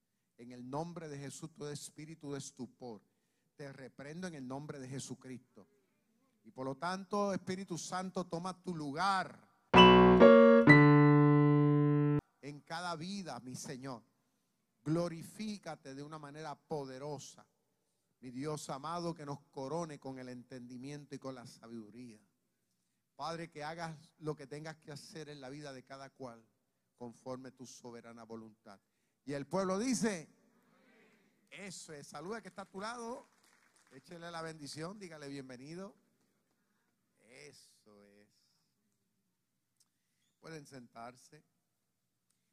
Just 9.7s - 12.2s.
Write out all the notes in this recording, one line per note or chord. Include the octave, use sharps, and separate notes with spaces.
B1 F#4 B5 E7 F#7
A#3 C#5
D3 B6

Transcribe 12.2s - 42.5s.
en cada vida, mi Señor. Glorifícate de una manera poderosa mi Dios amado, que nos corone con el entendimiento y con la sabiduría. Padre, que hagas lo que tengas que hacer en la vida de cada cual conforme tu soberana voluntad. Y el pueblo dice, eso es, saluda que está a tu lado, échele la bendición, dígale bienvenido. Eso es. Pueden sentarse.